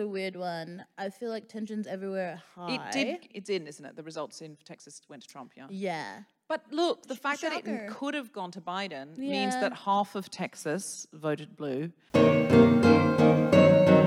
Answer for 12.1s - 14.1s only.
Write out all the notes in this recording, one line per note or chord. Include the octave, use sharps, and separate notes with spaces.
C3 D#3 A#3 C#5
C3 D#3 A#3
D#3 A#3 C#4 C5
D#3 A#3 C#4
D#3 F#3 C4 C#5
D#3 F#3 C4